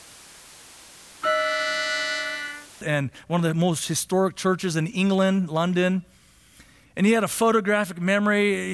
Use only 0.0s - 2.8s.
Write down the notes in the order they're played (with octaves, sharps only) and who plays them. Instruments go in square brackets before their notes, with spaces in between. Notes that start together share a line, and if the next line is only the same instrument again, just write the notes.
[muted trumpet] D4 [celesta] D#5 E6 [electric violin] F#6 B6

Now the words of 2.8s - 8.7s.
and one of the most historic churches in England, London. And he had a photographic memory.